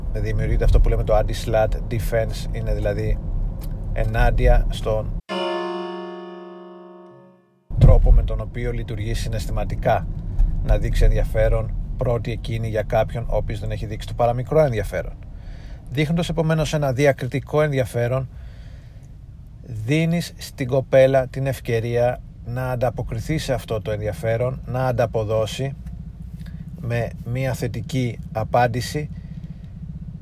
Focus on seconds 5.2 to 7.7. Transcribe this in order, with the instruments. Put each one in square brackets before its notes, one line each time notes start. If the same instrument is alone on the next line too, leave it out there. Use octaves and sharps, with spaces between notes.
[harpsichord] F#3 G#3 F4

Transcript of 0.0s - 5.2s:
δημιουργείται αυτό που λέμε το anti-slut defense είναι δηλαδή ενάντια στον